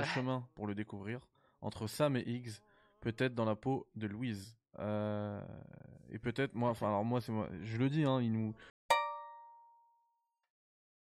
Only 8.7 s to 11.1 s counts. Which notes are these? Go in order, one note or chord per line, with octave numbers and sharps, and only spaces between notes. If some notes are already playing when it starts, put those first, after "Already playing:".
D5 A#5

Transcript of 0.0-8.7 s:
chemin pour le découvrir. Entre Sam et Higgs, peut-être dans la peau de Louise. Euh, et peut-être, moi, enfin, alors moi, c'est moi, je le dis, hein, il nous,